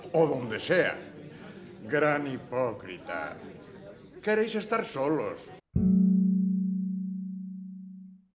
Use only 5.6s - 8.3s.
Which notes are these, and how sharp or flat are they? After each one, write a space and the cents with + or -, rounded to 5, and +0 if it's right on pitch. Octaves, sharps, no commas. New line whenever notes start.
F#3 +20 A3 -40